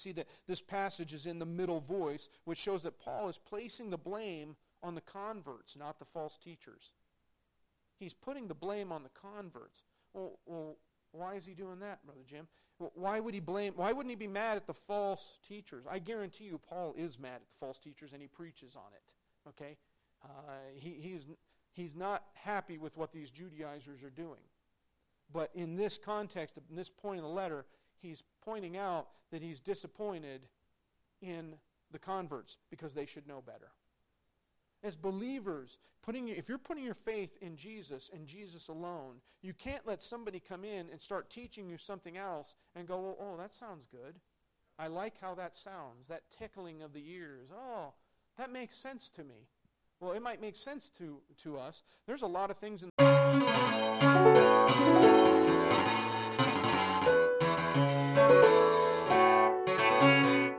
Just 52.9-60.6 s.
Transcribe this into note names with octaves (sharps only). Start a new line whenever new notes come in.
C#3 C#4 C#5
C#4
B3
A3
B2 B3
A2 A3
C#3 C#4
F#4
A4
A2 A3 B4
B2 B3
C#4
E4
F#4
A2 A3 A4
F#2
E2
A2
F#2
A2
B2
A2
F#2
A2
F#2
F#2
E2 B4
E2 E3
E2 E3
C#3
A3 C#5
F#3 B4
E2 E3 A4
F#3
A2 A3 F#4
F#3
A2 A3
B3
C#3 C#4
B2 B3